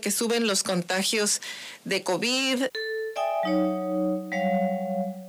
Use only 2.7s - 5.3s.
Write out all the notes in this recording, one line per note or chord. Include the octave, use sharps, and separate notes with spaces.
A4
D5 E5 G5 G#5 D#6
F#3 D#4 C#5
F#3 G3 C#5 F5